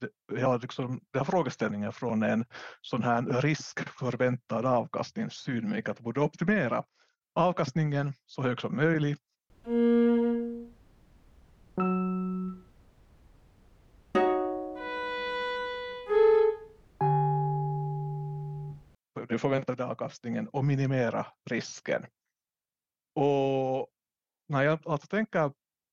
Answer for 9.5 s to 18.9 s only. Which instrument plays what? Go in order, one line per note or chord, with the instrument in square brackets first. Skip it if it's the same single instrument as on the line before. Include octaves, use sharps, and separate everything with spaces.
[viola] A#3
[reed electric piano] F#3 E6
[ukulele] D#4 F#4 C#5
[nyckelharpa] B4
G#4 A4
[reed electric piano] D3 G4 G#5